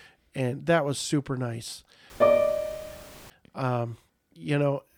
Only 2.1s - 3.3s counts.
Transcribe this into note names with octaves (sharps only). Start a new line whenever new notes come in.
D5 D#5 D6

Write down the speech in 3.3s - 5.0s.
Um, you know,